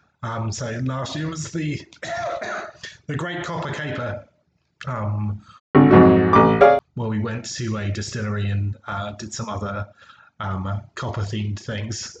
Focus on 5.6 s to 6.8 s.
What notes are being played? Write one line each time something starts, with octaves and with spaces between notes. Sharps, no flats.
G#1 D3
F2 G#2 F#3 D#4 F#4
A1 D6
G#4 C#5 D5 F5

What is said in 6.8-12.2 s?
where we went to a distillery and uh, did some other um, copper themed things.